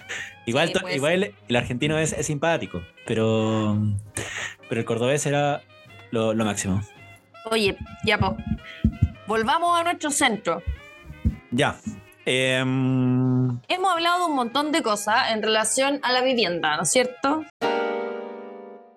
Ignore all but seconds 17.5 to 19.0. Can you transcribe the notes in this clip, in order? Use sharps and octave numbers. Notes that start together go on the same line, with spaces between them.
G#3 A#3 B3 D4 G4 A#4